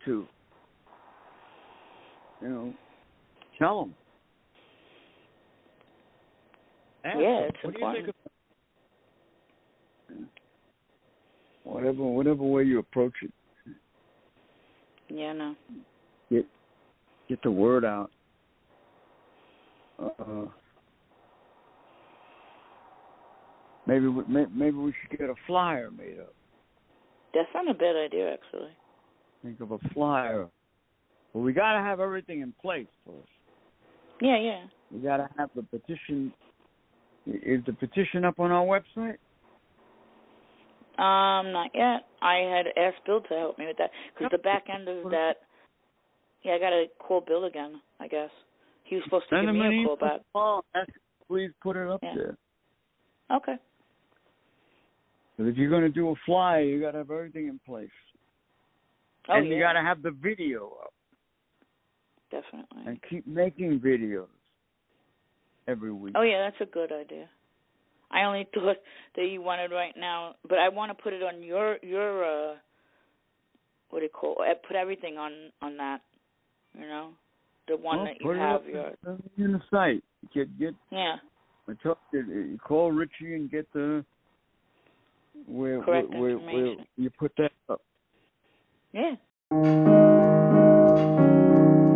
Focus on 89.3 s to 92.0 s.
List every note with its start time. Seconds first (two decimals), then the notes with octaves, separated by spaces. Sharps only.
89.51 D#3
89.85 G#3 D#4 F#4
90.19 D#3
90.51 G#3 D#4 F#4
90.84 D#3
91.17 F#3 C#4
91.50 D#3